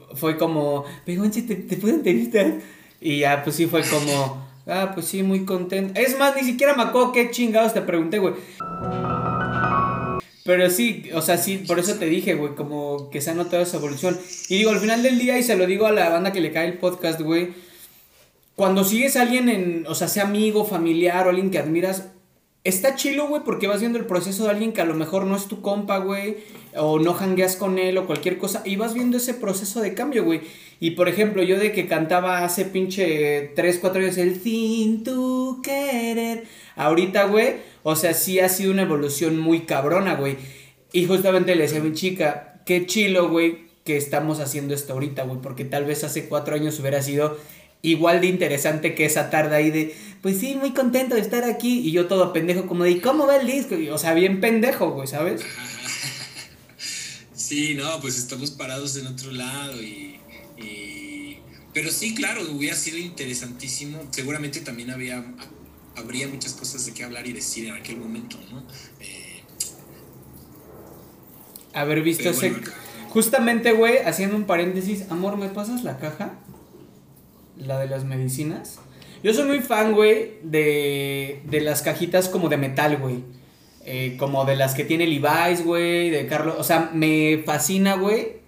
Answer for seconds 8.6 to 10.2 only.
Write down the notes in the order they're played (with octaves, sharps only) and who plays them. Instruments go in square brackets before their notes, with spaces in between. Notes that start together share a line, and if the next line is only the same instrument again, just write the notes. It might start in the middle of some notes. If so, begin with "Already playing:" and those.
Already playing: [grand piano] E6
[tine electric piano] E2 B2 F#3 B3
[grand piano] D#6
E6
D#6
F#6
E6
D#6
C#6
[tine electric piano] C#3 G#3 C#4 F#4